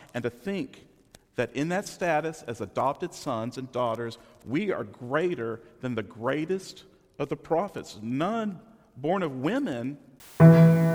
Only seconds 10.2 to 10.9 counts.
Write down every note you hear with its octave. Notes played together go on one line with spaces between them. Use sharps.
E3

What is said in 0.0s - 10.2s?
And to think that in that status as adopted sons and daughters, we are greater than the greatest of the prophets. None born of women